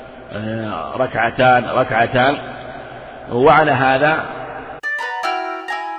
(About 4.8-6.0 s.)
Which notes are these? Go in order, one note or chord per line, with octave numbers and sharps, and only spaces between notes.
D5
B4 F#5 A#5 B5
E4 F#4 G5 F6
E4 G#5 A#5